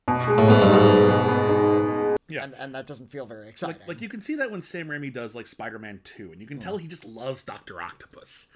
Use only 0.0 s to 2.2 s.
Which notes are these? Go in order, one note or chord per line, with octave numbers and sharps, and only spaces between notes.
B2
G#3
A2
G#2 B3
G2
D#4
G#2
B2
G#3
B3
D#4